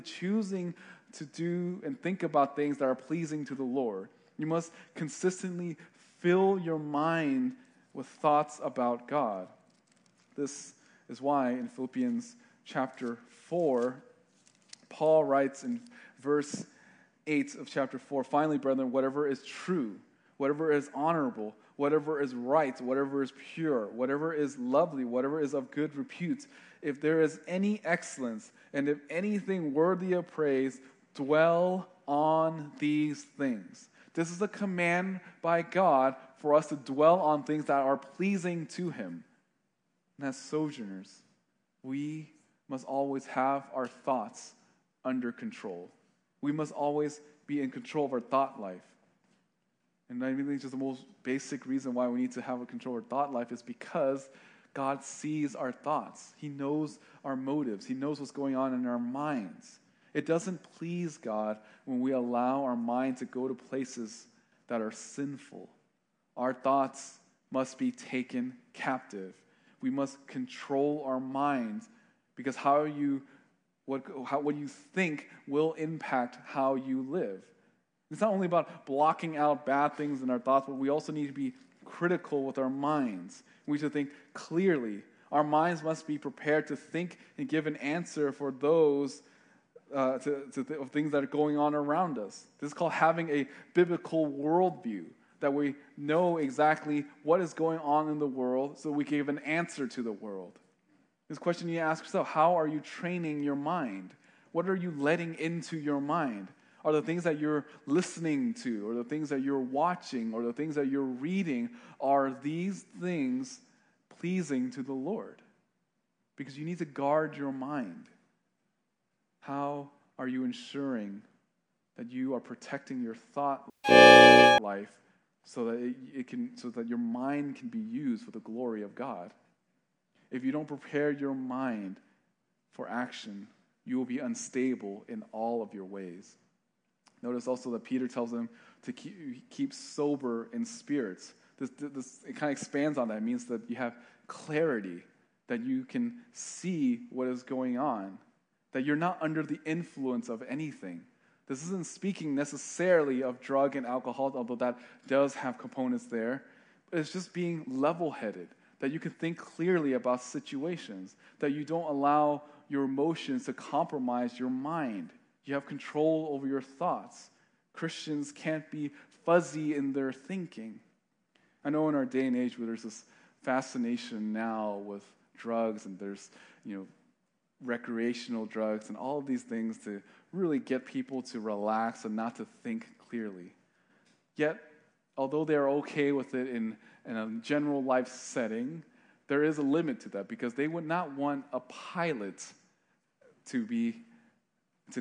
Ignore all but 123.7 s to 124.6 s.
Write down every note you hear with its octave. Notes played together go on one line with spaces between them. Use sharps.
B1 C5 D5 G#5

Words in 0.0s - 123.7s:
choosing to do and think about things that are pleasing to the Lord. You must consistently fill your mind with thoughts about God. This is why in Philippians chapter 4, Paul writes in verse 8 of chapter 4 finally, brethren, whatever is true, whatever is honorable, whatever is right, whatever is pure, whatever is lovely, whatever is of good repute, if there is any excellence, and if anything worthy of praise, dwell on these things. This is a command by God for us to dwell on things that are pleasing to Him. And as sojourners, we must always have our thoughts under control. We must always be in control of our thought life. And I think just the most basic reason why we need to have a control our thought life is because God sees our thoughts. He knows our motives. He knows what's going on in our minds. It doesn't please God when we allow our mind to go to places that are sinful. Our thoughts must be taken captive. We must control our minds because how you what, how, what you think will impact how you live. It's not only about blocking out bad things in our thoughts, but we also need to be critical with our minds. We should think clearly. Our minds must be prepared to think and give an answer for those uh, to, to th- things that are going on around us. This is called having a biblical worldview, that we know exactly what is going on in the world so we can give an answer to the world. This question you ask yourself how are you training your mind? What are you letting into your mind? Are the things that you're listening to, or the things that you're watching, or the things that you're reading, are these things pleasing to the Lord? Because you need to guard your mind. How are you ensuring that you are protecting your thought